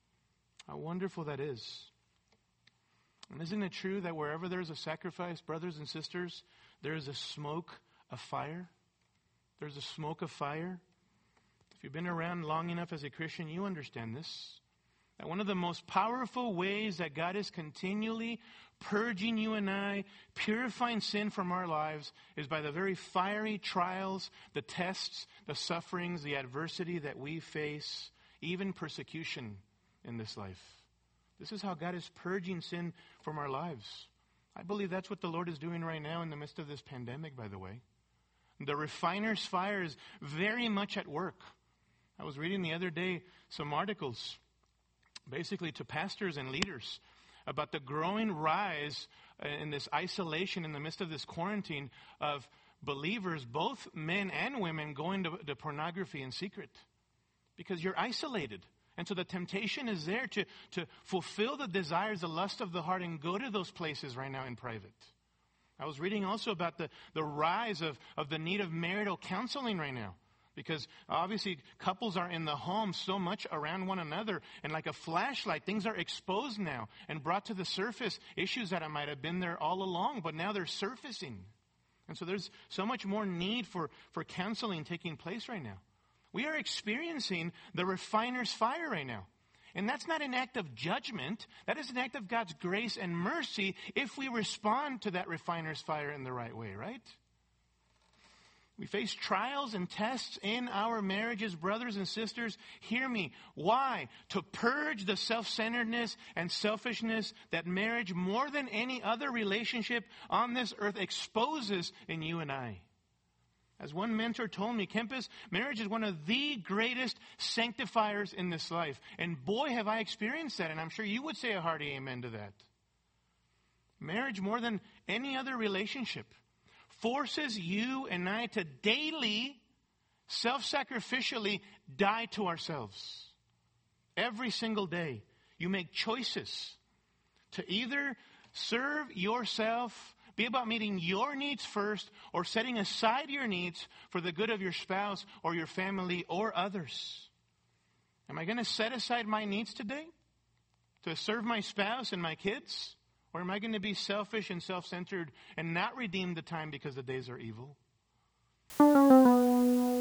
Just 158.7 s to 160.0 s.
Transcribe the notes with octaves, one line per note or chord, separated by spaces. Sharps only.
D4
C#4
C4
B3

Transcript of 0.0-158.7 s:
How wonderful that is. And isn't it true that wherever there's a sacrifice, brothers and sisters, there is a smoke of fire? There's a smoke of fire. If you've been around long enough as a Christian, you understand this. That one of the most powerful ways that God is continually purging you and I, purifying sin from our lives, is by the very fiery trials, the tests, the sufferings, the adversity that we face, even persecution in this life. This is how God is purging sin from our lives. I believe that's what the Lord is doing right now in the midst of this pandemic, by the way. The refiner's fire is very much at work. I was reading the other day some articles basically to pastors and leaders about the growing rise in this isolation in the midst of this quarantine of believers, both men and women, going to, to pornography in secret. Because you're isolated. And so the temptation is there to, to fulfill the desires, the lust of the heart, and go to those places right now in private. I was reading also about the, the rise of, of the need of marital counseling right now. Because obviously couples are in the home so much around one another and like a flashlight, things are exposed now and brought to the surface issues that might have been there all along, but now they're surfacing. And so there's so much more need for, for counseling taking place right now. We are experiencing the refiner's fire right now. And that's not an act of judgment. That is an act of God's grace and mercy if we respond to that refiner's fire in the right way, right? We face trials and tests in our marriages, brothers and sisters. Hear me. Why? To purge the self-centeredness and selfishness that marriage, more than any other relationship on this earth, exposes in you and I. As one mentor told me, Kempis, marriage is one of the greatest sanctifiers in this life. And boy, have I experienced that. And I'm sure you would say a hearty amen to that. Marriage, more than any other relationship, forces you and I to daily, self sacrificially die to ourselves. Every single day, you make choices to either serve yourself, be about meeting your needs first, or setting aside your needs for the good of your spouse or your family or others. Am I going to set aside my needs today to serve my spouse and my kids? Or am I going to be selfish and self centered and not redeem the time because the days are evil?